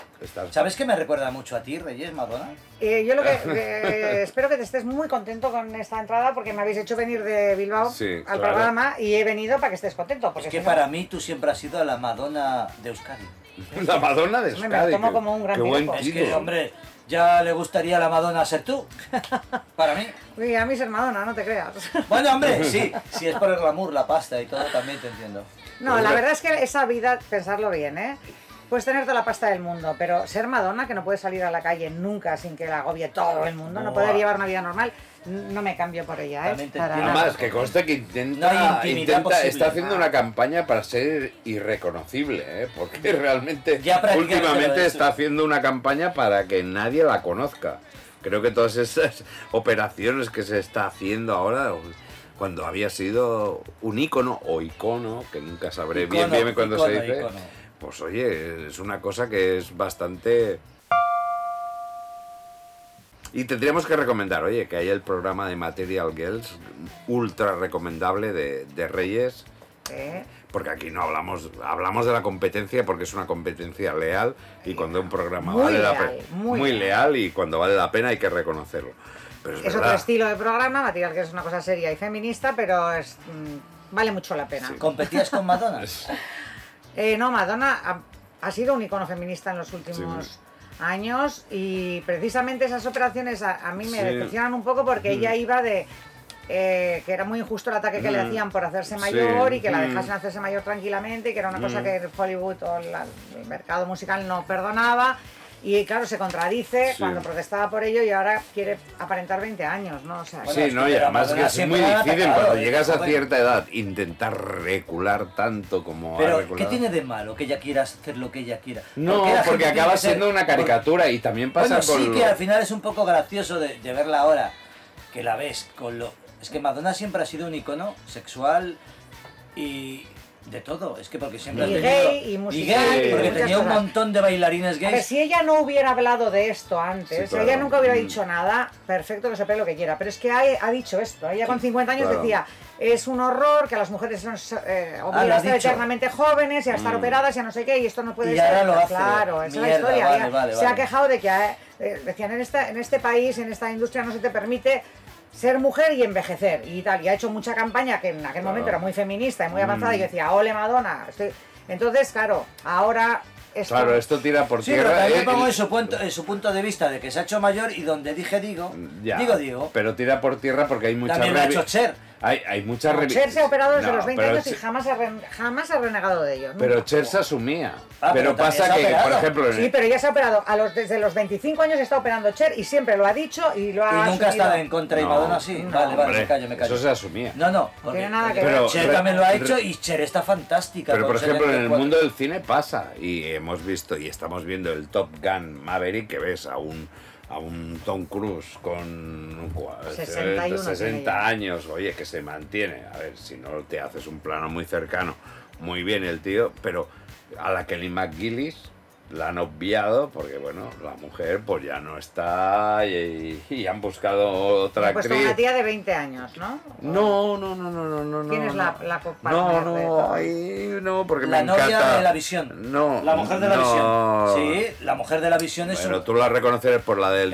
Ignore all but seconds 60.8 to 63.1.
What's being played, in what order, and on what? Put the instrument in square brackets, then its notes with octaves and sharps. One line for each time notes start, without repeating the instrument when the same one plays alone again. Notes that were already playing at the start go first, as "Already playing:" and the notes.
[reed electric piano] F5 D6